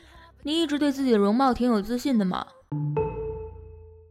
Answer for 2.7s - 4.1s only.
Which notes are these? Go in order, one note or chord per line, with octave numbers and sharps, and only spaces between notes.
D3
A1 E2 A4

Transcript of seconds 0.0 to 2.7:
你一直对自己的容貌挺有自信的嘛？